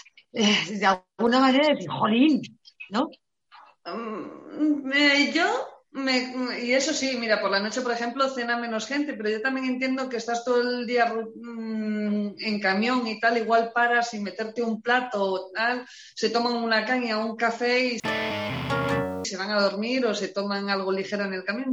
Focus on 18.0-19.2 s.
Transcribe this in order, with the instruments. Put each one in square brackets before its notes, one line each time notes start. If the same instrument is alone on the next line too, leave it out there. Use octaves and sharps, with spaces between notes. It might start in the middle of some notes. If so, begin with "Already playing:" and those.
[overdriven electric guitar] A3 D#4 [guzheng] A4 D5
[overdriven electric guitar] G#2 D#4
E2 C3
[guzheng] C#4 A#4
F#2 D5 E5